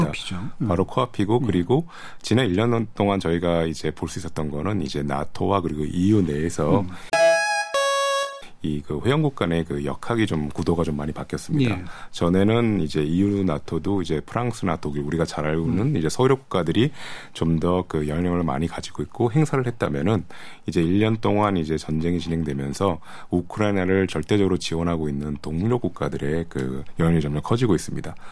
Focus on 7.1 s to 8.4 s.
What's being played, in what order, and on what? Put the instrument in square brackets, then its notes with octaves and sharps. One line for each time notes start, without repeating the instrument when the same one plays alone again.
[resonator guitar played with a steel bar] E5 [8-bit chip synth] G#5
[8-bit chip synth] C#5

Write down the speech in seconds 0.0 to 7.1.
코앞이죠. 음. 바로 코앞이고 음. 그리고 지난 1년 동안 저희가 이제 볼 수 있었던 거는 이제 나토와 그리고 EU 내에서 음.